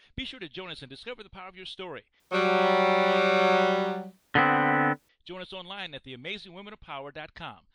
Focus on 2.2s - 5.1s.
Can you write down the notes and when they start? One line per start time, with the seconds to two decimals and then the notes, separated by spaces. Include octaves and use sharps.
2.32 F#3 G3
4.35 D3 B3 C4